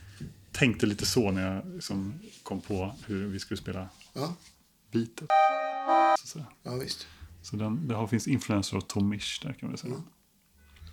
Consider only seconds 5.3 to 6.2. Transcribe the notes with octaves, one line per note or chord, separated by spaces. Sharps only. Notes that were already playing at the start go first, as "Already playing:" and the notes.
Already playing: D#5 G5
C#4
E4 D#5 G5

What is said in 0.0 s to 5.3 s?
tänkte lite så när jag liksom kom på hur vi skulle spela Ja, beatet.